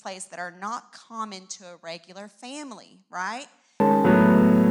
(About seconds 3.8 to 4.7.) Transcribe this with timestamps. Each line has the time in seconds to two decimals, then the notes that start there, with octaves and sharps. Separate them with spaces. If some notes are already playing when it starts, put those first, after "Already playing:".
Already playing: D#3 G#3 C#4 A5
4.04 A2 F#3 B3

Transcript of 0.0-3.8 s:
place that are not common to a regular family, right?